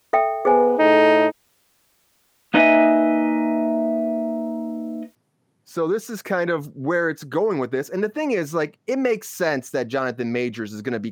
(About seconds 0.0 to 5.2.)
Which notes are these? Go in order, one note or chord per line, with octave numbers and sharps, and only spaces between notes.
A4 E5 G5
B3 G#4 B4 C5 G#5
A2 D#4 A4
A#3 D#4 B4 D#5 E5 G#5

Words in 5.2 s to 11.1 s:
So this is kind of where it's going with this. And the thing is, like, it makes sense that Jonathan Majors is going to be